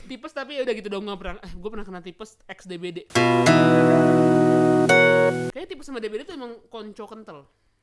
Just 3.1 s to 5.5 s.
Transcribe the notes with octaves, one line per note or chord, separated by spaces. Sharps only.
B2 F4
E3 D#4 F#4
A#4 C#5 F#5